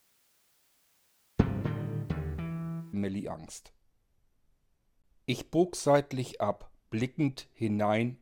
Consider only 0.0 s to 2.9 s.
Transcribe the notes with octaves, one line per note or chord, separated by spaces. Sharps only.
G2 C3 F3 G3
A2 D3 D#3 G3
D#2 D3
E3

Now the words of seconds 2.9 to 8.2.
Melly Angst. Ich bog seitlich ab, blickend hinein